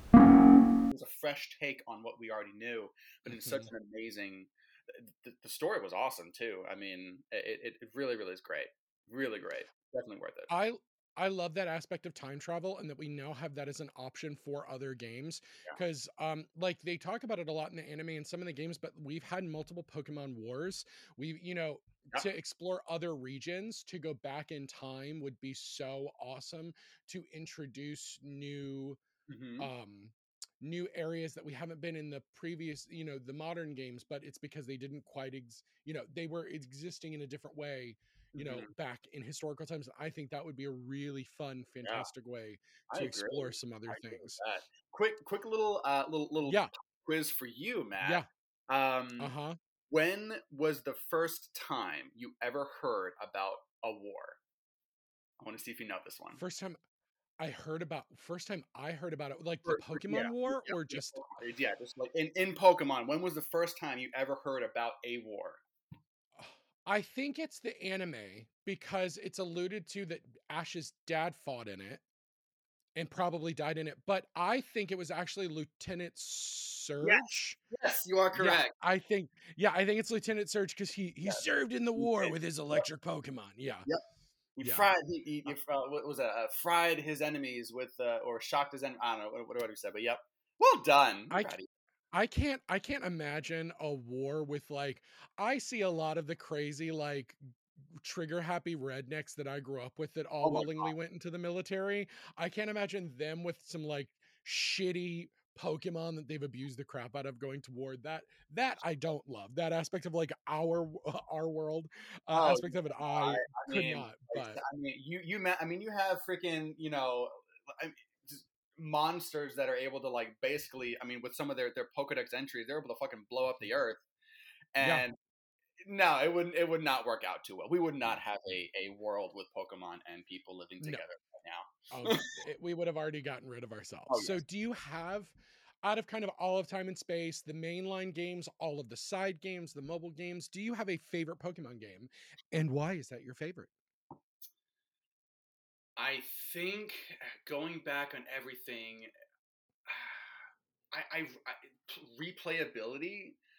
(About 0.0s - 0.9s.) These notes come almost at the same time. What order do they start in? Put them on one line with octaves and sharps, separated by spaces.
A#3 B3 C#4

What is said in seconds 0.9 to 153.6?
was a fresh take on what we already knew but in such Mm-hmm. an amazing the, the story was awesome too i mean it, it really really is great really great definitely worth it I I love that aspect of time travel and that we now have that as an option for other games Yeah. because um like they talk about it a lot in the anime and some of the games but we've had multiple Pokemon wars. We you know Yeah. to explore other regions to go back in time would be so awesome to introduce new Mhm. um new areas that we haven't been in the previous you know the modern games but it's because they didn't quite ex- you know they were existing in a different way you know Mhm. back in historical times i think that would be a really fun fantastic way I to explore some other I things quick quick little uh little little Yeah. quiz for you matt Yeah. um uh-huh when was the first time you ever heard about a war i want to see if you know this one first time i heard about first time i heard about it like the pokemon yeah, war yeah, or just yeah, just like in, in Pokemon. When was the first time you ever heard about a war? I think it's the anime because it's alluded to that ash's dad fought in it and probably died in it but i think it was actually lieutenant surge Yes, you are Yeah, correct. I think yeah, I think it's Lieutenant Surge because he he Yeah. served in the war with his electric Pokemon. Yeah. Yep. He Yeah. fried. He, he, he uh, what was it? Uh, fried his enemies with, uh, or shocked his enemy. I don't know what, what do I say, but yep. Well done. I Proud of you. I can't I can't imagine a war with like I see a lot of the crazy like trigger happy rednecks that I grew up with that all Oh willingly went into the military. I can't imagine them with some like shitty Pokemon that they've abused the crap out of going toward. That that I don't love. That aspect of like our our world uh, Oh, aspect of it I, I could mean, not. But I mean, you you ma- I mean, you have freaking you know, I mean, monsters that are able to like basically. I mean, with some of their their Pokedex entries, they're able to fucking blow up the mm-hmm. earth. Yeah. And no, it wouldn't. It would not work out too well. We would not have a a world with Pokemon and people living No. together right now. oh, it, we would have already gotten rid of ourselves. Oh, So, do you have, out of kind of all of Time and Space, the mainline games, all of the side games, the mobile games, do you have a favorite Pokemon game, and why is that your favorite? I think going back on everything, I, I, I replayability